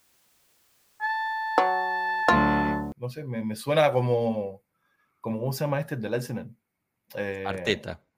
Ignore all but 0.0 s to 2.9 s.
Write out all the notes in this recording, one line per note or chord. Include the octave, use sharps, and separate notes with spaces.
A5
F#3
D2 F#3 F4